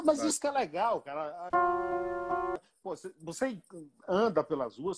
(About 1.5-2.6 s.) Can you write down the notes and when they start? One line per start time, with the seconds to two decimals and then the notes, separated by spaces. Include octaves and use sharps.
1.53 F#3 F4
1.91 F4
2.29 F#3 F4